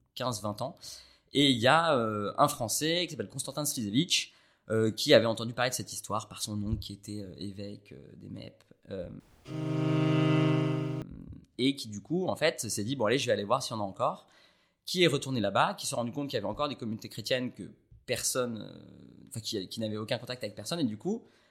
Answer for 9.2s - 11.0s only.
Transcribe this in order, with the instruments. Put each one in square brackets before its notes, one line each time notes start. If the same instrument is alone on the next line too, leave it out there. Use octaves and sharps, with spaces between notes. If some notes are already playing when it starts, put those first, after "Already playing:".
[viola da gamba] C3 D#3